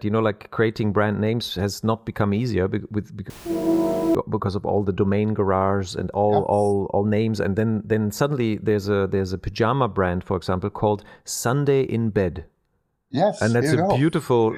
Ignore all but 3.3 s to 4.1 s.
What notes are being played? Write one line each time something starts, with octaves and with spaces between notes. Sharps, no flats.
G#2 D#3 F#3 A#3 E4